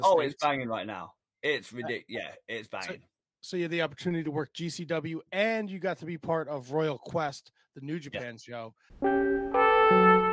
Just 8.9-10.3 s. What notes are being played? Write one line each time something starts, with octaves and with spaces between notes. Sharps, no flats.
C#4 G4 G6
A4 B4 G5 D6
F#3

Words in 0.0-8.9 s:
the. Oh, states. it's banging right now. It's ridiculous. Yeah, it's banging. So, so you had the opportunity to work GCW, and you got to be part of Royal Quest, the New Japan yeah. show.